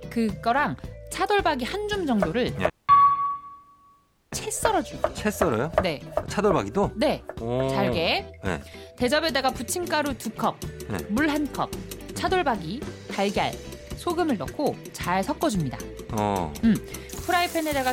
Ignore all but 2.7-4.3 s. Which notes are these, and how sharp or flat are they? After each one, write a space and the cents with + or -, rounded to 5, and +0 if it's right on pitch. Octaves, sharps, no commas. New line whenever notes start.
C#6 +30